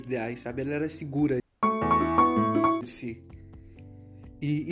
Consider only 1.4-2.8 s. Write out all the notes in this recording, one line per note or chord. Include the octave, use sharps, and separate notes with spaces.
A3 C#6
E2
C#6
E4
B3 C#6
A2
E4
C#6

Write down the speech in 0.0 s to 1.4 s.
ideais, sabe? Ela era segura